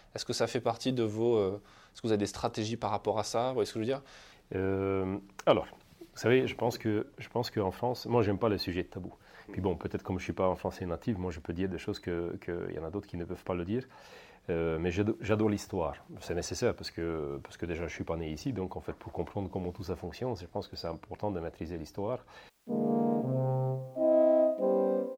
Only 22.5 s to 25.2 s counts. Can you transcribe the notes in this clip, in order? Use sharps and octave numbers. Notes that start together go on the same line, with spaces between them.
D3 E3 G#3 A#3
C3
C4 E4 D#5
G3 B3 C#4 G4 C5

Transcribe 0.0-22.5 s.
Est-ce que ça fait partie de vos... Euh, est-ce que vous avez des stratégies par rapport à ça? Vous voyez ce que je veux dire? Alors, vous savez, je pense que je qu'en France, moi j'aime pas les sujets tabous. Puis bon, peut-être comme je suis pas en français natif, moi je peux dire des choses que qu'il y en a d'autres qui ne peuvent pas le dire. Euh, mais j'adore l'histoire. C'est nécessaire parce que, parce que déjà je suis pas né ici, donc en fait pour comprendre comment tout ça fonctionne, je pense que c'est important de maîtriser l'histoire.